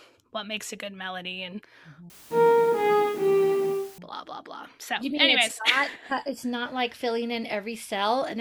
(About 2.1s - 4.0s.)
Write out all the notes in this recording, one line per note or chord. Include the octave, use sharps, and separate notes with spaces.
A#4
G#4
G4